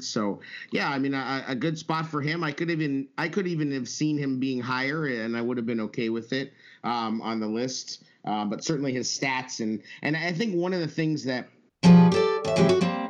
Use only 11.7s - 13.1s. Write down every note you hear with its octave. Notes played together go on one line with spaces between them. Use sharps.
B2 F3 G3 G#4 A4 B4
G4 A4 D5
D#2 E5
C3 E3 F#3 G#3 E4 G4
F#4
G3 A#3 C4